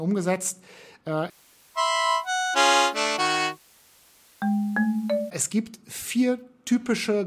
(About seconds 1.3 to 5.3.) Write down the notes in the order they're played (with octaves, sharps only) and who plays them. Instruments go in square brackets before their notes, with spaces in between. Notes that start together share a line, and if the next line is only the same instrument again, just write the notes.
[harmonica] E5 B5 C6
F#5
C#4 F4 G#4
A3 D4
D#3 F#4 C#6
[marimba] G#3
A3
D5